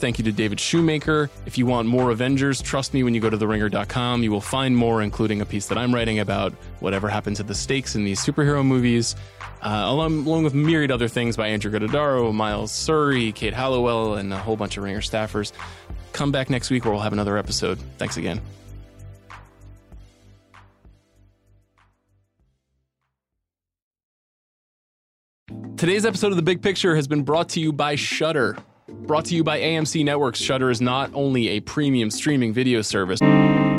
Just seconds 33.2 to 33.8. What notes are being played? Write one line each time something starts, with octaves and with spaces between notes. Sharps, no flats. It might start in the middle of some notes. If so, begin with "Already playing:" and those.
Already playing: D3 G3 C4 D#4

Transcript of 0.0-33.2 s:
Thank you to David Shoemaker. If you want more Avengers, trust me when you go to theringer.com, you will find more, including a piece that I'm writing about whatever happened to the stakes in these superhero movies, uh, along, along with myriad other things by Andrew Gruttadaro, Miles Surrey, Kate Halliwell, and a whole bunch of Ringer staffers. Come back next week where we'll have another episode. Thanks again. Today's episode of The Big Picture has been brought to you by Shudder. Brought to you by AMC Networks, Shudder is not only a premium streaming video service,